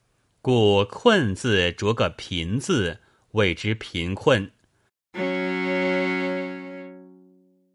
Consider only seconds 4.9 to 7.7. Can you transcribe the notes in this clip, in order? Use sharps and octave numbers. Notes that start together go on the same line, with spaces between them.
F#3 C#4